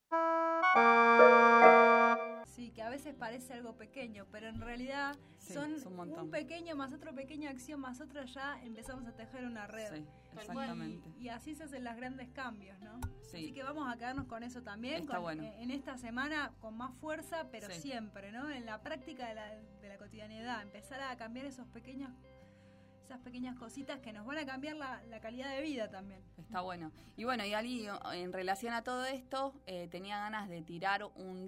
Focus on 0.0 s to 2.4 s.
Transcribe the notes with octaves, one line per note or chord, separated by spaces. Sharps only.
E4
F#5 C#6
A#3 G5 D6
B4 D#5
A#4 E5 F#5